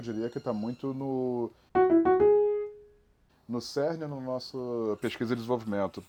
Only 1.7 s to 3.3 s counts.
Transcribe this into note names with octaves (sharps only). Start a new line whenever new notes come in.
F#4
E4
F#4
G#4